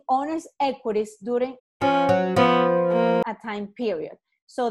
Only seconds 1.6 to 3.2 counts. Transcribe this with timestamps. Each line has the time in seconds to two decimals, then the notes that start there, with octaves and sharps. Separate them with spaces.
1.82 F3 C#4
2.09 F#3
2.36 F3 B3
2.92 A#3